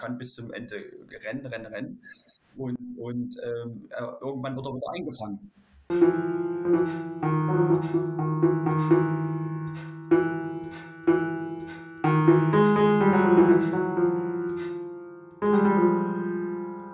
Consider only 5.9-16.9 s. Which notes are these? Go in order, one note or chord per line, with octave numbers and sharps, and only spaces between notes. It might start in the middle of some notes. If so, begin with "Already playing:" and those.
Already playing: F3
E3
F3
E3
D#3
F#3
F3
E3
E3
D#3
E3
D#3
E3
E3
E3
D#3
E3
G#3
G#3
G3
F#3
F3
E3
E3
F#3
F3
G#3
G3
G3
F3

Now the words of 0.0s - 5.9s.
kann bis zum Ende rennen, rennen, rennen. Und, und ähm, irgendwann wird er wieder eingefangen.